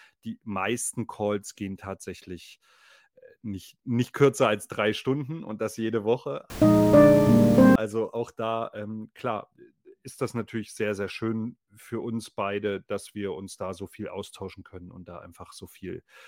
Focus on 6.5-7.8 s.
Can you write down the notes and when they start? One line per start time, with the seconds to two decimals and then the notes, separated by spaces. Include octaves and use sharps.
6.62 A#2 F3 G#3 D#4 D#5
6.93 D3 G#3 D4 D5
7.27 A#2 G3 A#3
7.58 G3 A#3 C4 C5